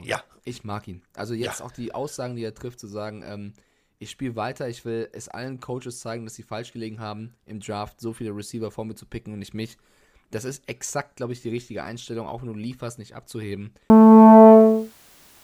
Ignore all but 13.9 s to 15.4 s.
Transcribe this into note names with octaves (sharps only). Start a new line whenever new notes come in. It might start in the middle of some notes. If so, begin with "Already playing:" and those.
Already playing: A3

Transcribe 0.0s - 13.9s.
Ja. Ich mag ihn. Also jetzt Ja. auch die Aussagen, die er trifft, zu sagen, ähm, ich spiele weiter, ich will es allen Coaches zeigen, dass sie falsch gelegen haben, im Draft so viele Receiver vor mir zu picken und nicht mich. Das ist exakt, glaube ich, die richtige Einstellung, auch wenn du lieferst, nicht abzuheben.